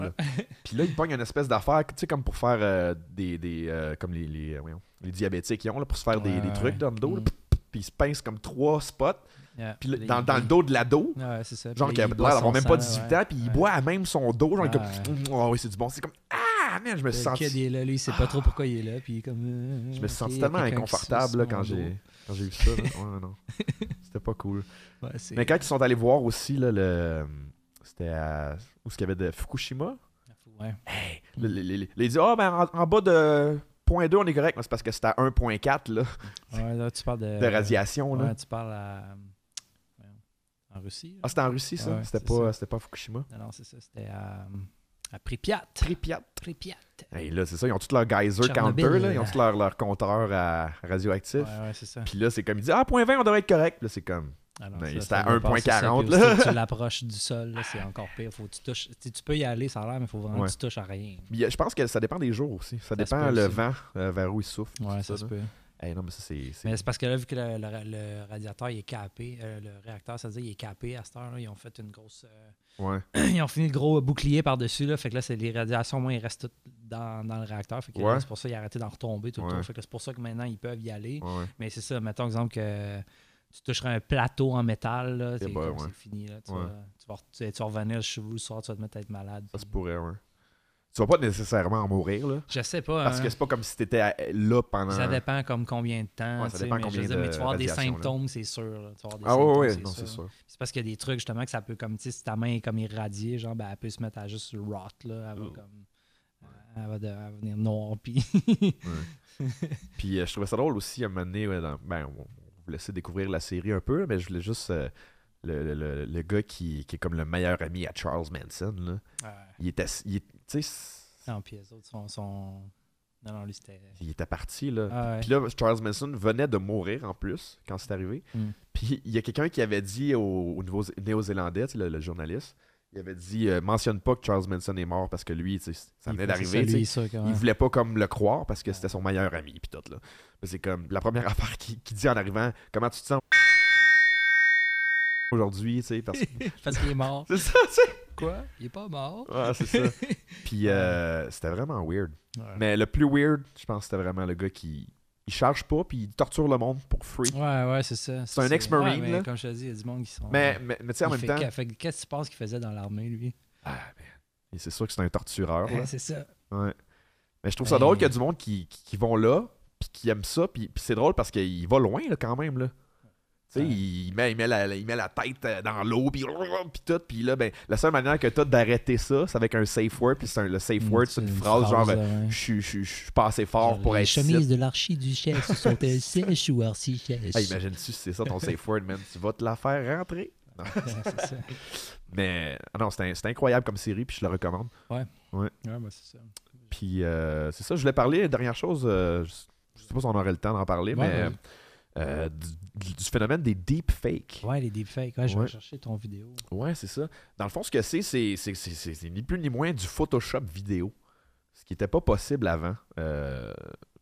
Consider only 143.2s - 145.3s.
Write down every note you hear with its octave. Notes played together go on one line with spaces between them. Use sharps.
G6 A#6 C#7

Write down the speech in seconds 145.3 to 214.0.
aujourd'hui, tu sais parce parce qu'il est mort c'est ça, tu sais. Quoi? Il est pas mort Ouais, c'est ça. Puis euh, c'était vraiment weird. Ouais. Mais le plus weird, je pense c'était vraiment le gars qui il charge pas puis il torture le monde pour free. ouais ouais c'est ça C'est un ex-marine, ouais, comme je te dis il y a du monde qui sont Mais mais, mais tu sais en même fait temps, qu'est-ce que tu penses qu'il faisait dans l'armée lui? Ah, man. Et c'est sûr que c'est un tortureur. Ouais, c'est ça Ouais. Mais je trouve ça drôle qu'il y a du monde qui, qui, qui vont là, puis qui aiment ça, puis, puis c'est drôle parce qu'il va loin là, quand même. Là. Sais, Ouais. il, met, il, met la, il met la tête euh, dans l'eau, puis puis tout. Puis là, ben, la seule manière que t'as d'arrêter ça, c'est avec un safe word. Puis le safe word, c'est une, phrase, genre euh, ouais. Je suis- je suis je suis pas assez fort pour les être chemises ici. de l'archiduchesse sont-elles sèches ou archi-sèches? Imagine-tu si c'est ça ton safe word, man. Tu vas te la faire rentrer. Non. Ouais, c'est ça. Mais ah non, c'est incroyable comme série, puis je le recommande. Ouais, bah, c'est ça. Puis euh, c'est ça, je voulais parler, dernière chose, je, sais pas si on aurait le temps d'en parler, Ouais, mais ouais. Euh, du, du phénomène des deepfakes. Ouais, les deepfakes. Ouais, je vais chercher ton vidéo. Ouais, c'est ça. Dans le fond, ce que c'est, c'est, c'est, c'est- c'est- c'est ni plus ni moins du Photoshop vidéo. Ce qui n'était pas possible avant. Euh,